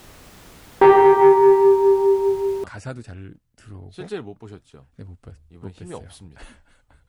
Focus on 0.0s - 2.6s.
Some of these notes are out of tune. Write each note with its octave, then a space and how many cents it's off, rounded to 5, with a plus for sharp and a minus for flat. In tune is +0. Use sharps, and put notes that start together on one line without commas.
G4 +0 A#5 +0